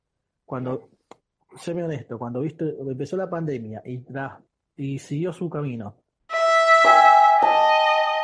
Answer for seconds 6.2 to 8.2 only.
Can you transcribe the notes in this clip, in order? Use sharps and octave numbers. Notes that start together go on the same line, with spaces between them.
E5
G5 G#5 D6
D#5 A5